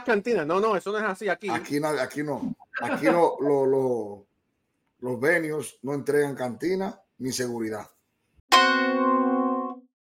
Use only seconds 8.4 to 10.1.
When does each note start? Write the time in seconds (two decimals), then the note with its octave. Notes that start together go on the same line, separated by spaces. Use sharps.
8.52 B3 C4 F#4 C5 F#5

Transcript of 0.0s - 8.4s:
cantinas. No, no, eso no es así aquí. Aquí no, aquí no. Aquí no, lo, los venios no entregan cantina ni seguridad.